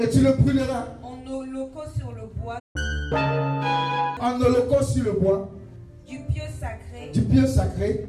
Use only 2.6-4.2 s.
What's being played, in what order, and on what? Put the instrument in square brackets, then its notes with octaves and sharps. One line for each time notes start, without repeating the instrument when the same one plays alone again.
[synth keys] D2 F#6 G6
[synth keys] C#3 [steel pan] A#4 D#5 A5
[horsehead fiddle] B4 G#5